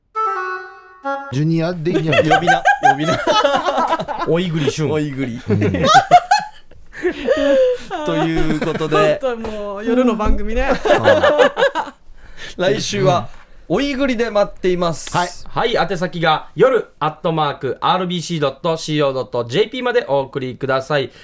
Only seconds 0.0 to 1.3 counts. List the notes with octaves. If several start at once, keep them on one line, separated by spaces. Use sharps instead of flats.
A4
G4
F#4
C#4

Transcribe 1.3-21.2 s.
ジュニアでいいんじゃない呼び名。呼び名。おいぐり旬。おいぐりということでちょっともう夜の番組ね来週はおいぐりで待っています。はいはい、宛先が夜アットマーク RBC.CO.JP までお送りください。